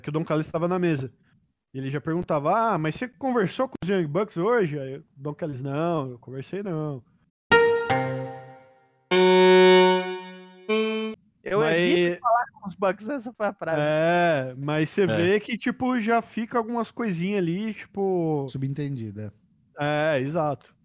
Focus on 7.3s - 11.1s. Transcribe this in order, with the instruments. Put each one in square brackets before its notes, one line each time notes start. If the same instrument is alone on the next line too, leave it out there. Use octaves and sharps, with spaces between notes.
[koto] A#4
C3
[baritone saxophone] F#3
A3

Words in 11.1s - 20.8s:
Eu Mas- evito falar com os Bucks, essa foi a frase. É, mas você É. vê que, tipo, já fica algumas coisinhas ali, tipo... Subentendida. É, exato.